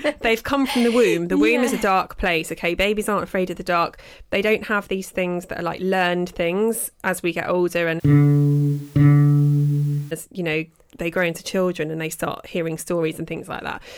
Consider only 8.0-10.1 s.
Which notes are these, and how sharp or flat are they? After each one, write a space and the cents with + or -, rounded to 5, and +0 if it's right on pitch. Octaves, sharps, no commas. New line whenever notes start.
D3 -25
D3 -20